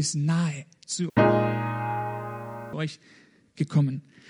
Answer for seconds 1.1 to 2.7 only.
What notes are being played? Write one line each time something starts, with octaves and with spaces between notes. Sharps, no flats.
A#2 G#3 D#4 G#4